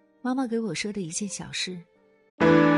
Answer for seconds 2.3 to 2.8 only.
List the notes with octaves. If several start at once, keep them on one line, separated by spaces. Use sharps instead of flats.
E2 E3 A3 D4 E4 B4